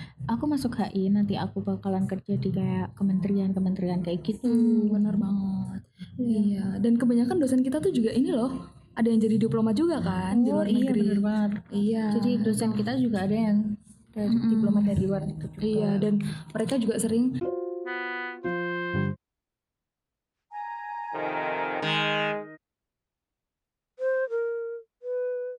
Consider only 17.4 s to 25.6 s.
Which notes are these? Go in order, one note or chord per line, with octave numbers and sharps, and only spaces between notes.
F4 F#4 C5
B3
F3 F4 C5
G2 D3 G3
G#5 A#5
F2 C3 D#3
D#3 G#3
C5
A#4
B4